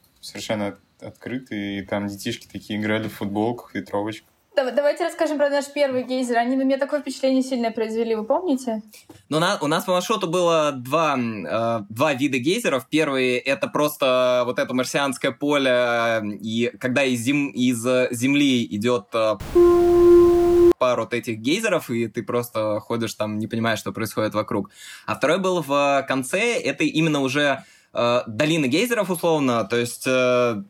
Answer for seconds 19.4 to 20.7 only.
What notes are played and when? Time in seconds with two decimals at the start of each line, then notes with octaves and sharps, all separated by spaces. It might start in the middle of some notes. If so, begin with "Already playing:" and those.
19.55 F4